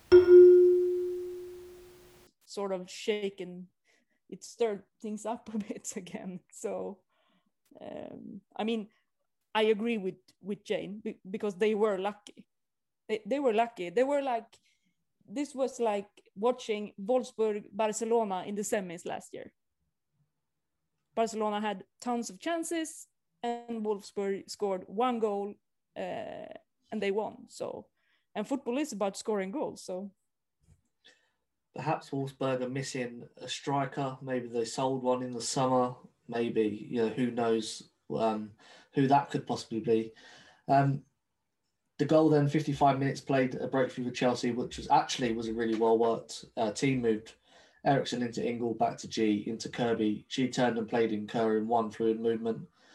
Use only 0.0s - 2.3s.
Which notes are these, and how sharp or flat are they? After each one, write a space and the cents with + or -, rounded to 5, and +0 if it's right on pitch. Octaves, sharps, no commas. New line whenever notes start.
F4 +45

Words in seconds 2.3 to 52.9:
sort of shaken, it stirred things up a bit again. So, um, I mean, I agree with with Jane because they were lucky. They they were lucky. They were like this was like watching Wolfsburg Barcelona in the semis last year. Barcelona had tons of chances, and Wolfsburg scored one goal, uh, and they won. So, and football is about scoring goals. So, perhaps Wolfsburg are missing a striker. Maybe they sold one in the summer. Maybe you know who knows um, who that could possibly be. Um, the goal then 55 minutes played a breakthrough for Chelsea, which was actually was a really well worked uh, team moved Eriksson into Ingle, back to Ji, into Kirby. She turned and played in Kerr in one fluid movement.